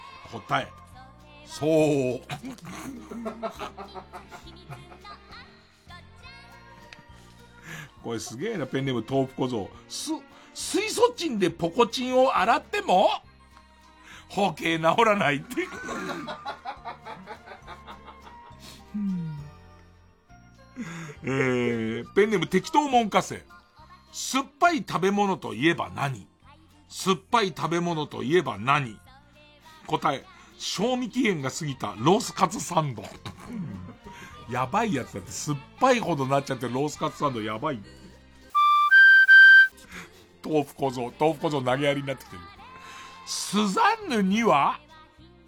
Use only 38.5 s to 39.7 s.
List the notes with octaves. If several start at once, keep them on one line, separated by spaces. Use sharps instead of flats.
D6
G6
G6